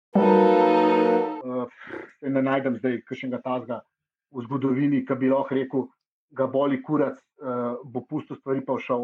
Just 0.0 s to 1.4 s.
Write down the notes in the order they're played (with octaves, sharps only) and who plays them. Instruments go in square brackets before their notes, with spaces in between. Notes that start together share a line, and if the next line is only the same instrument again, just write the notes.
[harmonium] F#3 A#3 B4 [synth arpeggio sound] G3 [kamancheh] D#4 A4